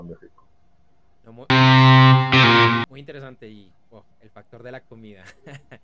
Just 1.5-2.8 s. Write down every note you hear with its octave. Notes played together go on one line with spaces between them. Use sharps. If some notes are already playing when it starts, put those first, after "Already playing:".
Already playing: C3
C3
A#2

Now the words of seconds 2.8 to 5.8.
muy, interesante y oh, el factor de la comida.